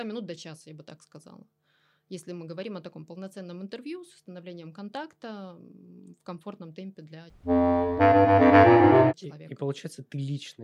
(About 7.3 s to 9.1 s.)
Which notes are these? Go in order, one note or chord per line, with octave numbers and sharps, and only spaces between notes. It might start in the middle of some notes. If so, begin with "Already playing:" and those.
F2
G2
G2
G2
F2
G2
A#2
G#2
C3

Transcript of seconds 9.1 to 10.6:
человека. И, и получается, ты лично